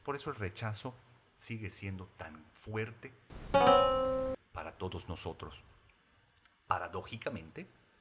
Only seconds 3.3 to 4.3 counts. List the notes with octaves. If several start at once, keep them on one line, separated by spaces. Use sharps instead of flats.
C#4
B3
C4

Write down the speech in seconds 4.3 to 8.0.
para todos nosotros. Paradójicamente,